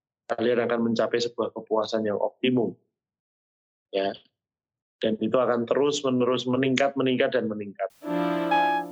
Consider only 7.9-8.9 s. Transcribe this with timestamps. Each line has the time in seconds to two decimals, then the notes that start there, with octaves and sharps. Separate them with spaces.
8.03 F3 D4 E4
8.51 G#5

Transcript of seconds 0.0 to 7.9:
kalian akan mencapai sebuah kepuasan yang optimum. Ya. Dan itu akan terus menerus meningkat, meningkat dan meningkat.